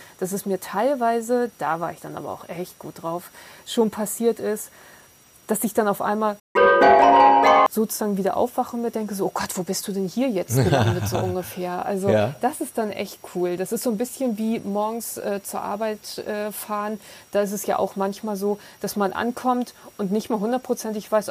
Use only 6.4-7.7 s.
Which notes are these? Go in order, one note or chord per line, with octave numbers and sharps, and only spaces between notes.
F4 G4 A4 B4 C#5
C#4 G4 C5 E5 F5 G#5
D5 F5 A#5 C6
C5 G#5
A4 D#5 F#5 G5 C6 C#6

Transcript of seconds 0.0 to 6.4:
dass es mir teilweise, da war ich dann aber auch echt gut drauf, schon passiert ist, dass ich dann auf einmal